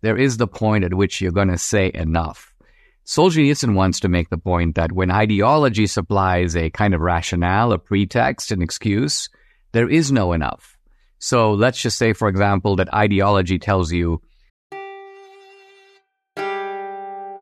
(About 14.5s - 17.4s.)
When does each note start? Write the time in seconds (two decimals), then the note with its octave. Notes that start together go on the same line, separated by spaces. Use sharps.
14.72 G4
16.37 G3 G#3 G4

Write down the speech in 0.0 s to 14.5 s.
There is the point at which you're going to say enough. Solzhenitsyn wants to make the point that when ideology supplies a kind of rationale, a pretext, an excuse, there is no enough. So let's just say, for example, that ideology tells you